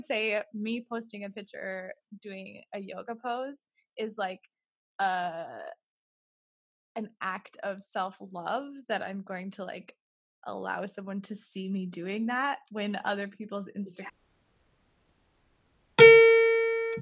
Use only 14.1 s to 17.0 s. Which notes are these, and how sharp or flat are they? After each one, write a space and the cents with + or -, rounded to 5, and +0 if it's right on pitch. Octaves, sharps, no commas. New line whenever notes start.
A#4 -40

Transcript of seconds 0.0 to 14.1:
say me posting a picture doing a yoga pose is like uh an act of self-love that I'm going to like allow someone to see me doing that when other people's Instagram